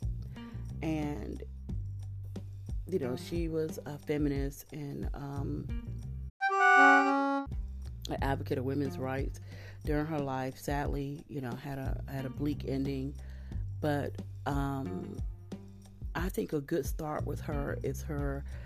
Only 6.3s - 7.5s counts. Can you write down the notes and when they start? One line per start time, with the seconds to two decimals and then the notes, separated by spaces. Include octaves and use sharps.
6.42 G5
6.50 G4
6.60 F#5
6.77 C#4
7.05 C#4